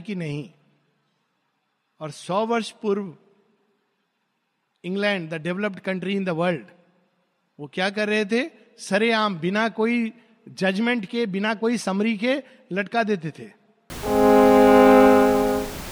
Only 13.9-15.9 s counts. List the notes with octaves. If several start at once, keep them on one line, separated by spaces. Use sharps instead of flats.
G#3 C4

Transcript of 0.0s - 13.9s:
कि नहीं। और सौ वर्ष पूर्व, England, the developed country in the world वो क्या कर रहे थे? सरेआम, बिना कोई जजमेंट के, बिना कोई समरी के लटका देते थे,